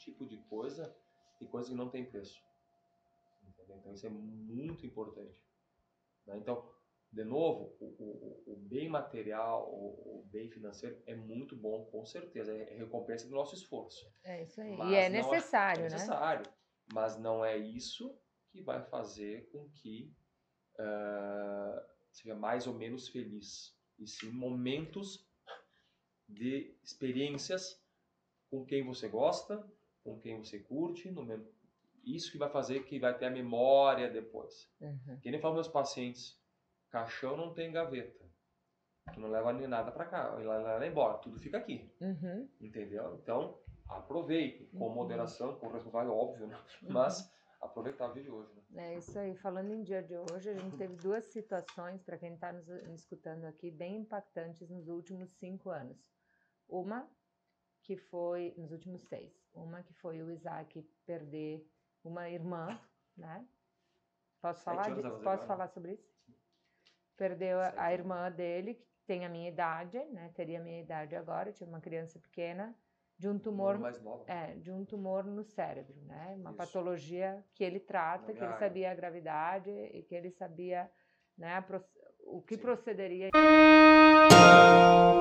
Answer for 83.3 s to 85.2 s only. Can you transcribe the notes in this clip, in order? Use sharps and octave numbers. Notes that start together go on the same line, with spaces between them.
D#4 D#6
F3 A#4 F5